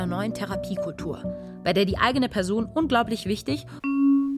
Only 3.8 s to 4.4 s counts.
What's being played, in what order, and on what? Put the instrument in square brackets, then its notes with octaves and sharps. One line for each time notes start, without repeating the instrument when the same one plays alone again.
[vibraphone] C#4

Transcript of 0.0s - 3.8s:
neuen Therapiekultur, bei der die eigene Person unglaublich wichtig